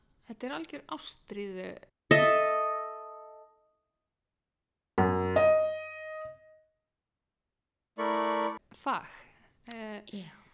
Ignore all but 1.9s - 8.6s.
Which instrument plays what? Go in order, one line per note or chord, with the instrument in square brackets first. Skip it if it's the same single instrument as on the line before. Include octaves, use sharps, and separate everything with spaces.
[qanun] A4 D#5 E5
[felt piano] F#2
D#5
[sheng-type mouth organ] A3 E4 A#4 D5 B5 C#6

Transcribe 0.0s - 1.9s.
þetta er algjör ástríðu